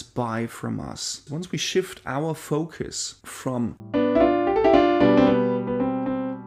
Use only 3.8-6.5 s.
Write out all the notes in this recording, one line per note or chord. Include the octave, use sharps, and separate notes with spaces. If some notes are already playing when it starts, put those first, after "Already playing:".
Already playing: A2 G3
B3 D4
E4
D4 F4
G4
A4
E4 G4
D4 F4
B2 G3 B3 D4
C4
B3
B3
C4
C4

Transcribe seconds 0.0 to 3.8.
buy from us? Once we shift our focus from